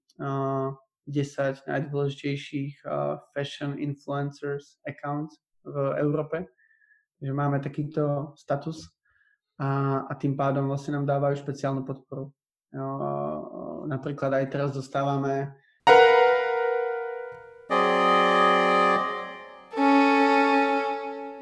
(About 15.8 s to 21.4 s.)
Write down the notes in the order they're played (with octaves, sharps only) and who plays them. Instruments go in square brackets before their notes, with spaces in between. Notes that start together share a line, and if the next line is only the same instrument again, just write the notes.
[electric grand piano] A#4 B4 F5 F#5 A#5
[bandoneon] F#3 C4 G#4 D5 D#5
[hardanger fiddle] C#4 A4